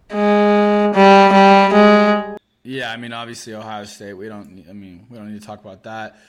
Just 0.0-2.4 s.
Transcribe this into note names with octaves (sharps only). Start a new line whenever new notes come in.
G#3
G3
G3
G#3